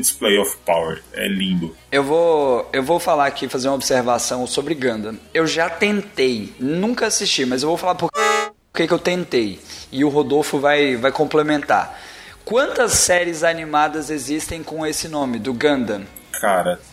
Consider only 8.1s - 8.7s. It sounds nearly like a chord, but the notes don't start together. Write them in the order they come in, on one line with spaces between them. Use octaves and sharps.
D5 A3 G#4